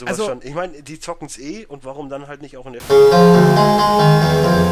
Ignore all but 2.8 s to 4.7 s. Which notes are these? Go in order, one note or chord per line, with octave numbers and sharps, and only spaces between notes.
C#3
F3
D2
G#3
G#3
D#3
E2
F2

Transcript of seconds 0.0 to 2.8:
sowas also, schon, ich meine, die zocken es eh und warum dann halt nicht auch in der